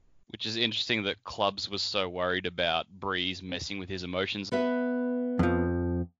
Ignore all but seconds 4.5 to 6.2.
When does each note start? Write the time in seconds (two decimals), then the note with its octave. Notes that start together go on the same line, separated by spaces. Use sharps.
4.52 B3 B4 E5
5.39 F2 F3